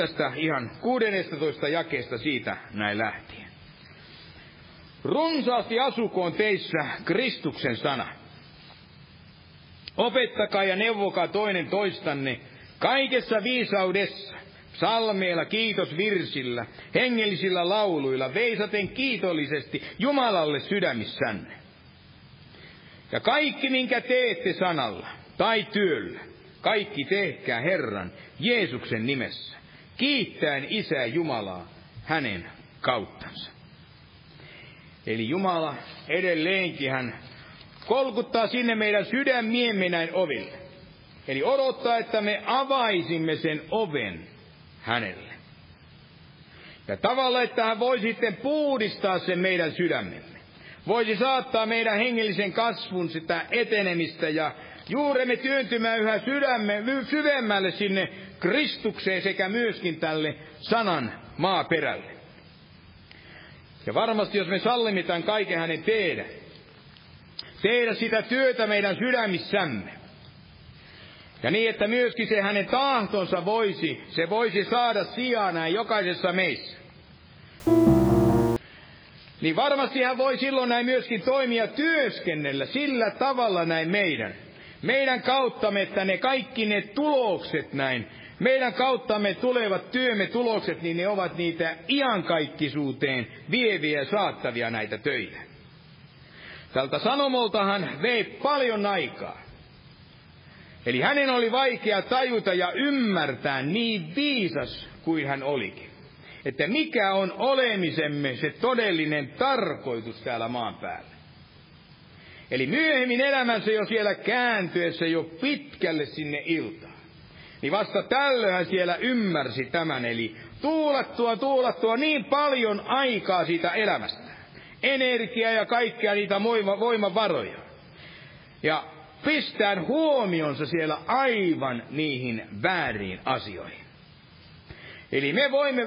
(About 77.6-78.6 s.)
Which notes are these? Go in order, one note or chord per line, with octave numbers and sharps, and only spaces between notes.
A#2 E4
C2
A#2
A#2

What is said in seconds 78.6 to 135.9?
Niin varmasti hän voi silloin näin myöskin toimia työskennellä sillä tavalla näin meidän. Meidän kauttamme, että ne kaikki ne tulokset näin, meidän kauttamme tulevat työmme tulokset, niin ne ovat niitä iankaikkisuuteen vieviä saattavia näitä töitä. Tältä sanomoltahan vei paljon aikaa. Eli hänen oli vaikea tajuta ja ymmärtää niin viisas kuin hän olikin. Että mikä on olemisemme se todellinen tarkoitus täällä maan päällä. Eli myöhemmin elämänsä jo siellä kääntyessä jo pitkälle sinne iltaan. Niin vasta tällöin siellä ymmärsi tämän, eli tuulattua, tuulattua niin paljon aikaa siitä elämästä. Energiaa ja kaikkia niitä voima, voimavaroja. Ja pistään huomionsa siellä aivan niihin vääriin asioihin. Eli me voimme